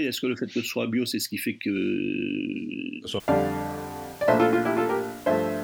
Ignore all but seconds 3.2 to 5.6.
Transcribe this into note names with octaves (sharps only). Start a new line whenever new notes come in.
F2 D3 G3 D5 F5
D5
A#1 A#2 A3 C5 E5
F4 A4
F4
E4 G4
F4 A4
G4 A#4
G2 F3 A3 C5 E5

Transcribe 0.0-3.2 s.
Est-ce que le fait que ce soit bio, c'est ce qui fait que ce soit